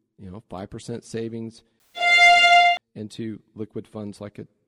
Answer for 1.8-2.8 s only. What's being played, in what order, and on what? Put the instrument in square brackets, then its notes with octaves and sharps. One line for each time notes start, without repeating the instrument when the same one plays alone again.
[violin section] F5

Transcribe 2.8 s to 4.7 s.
into liquid funds like a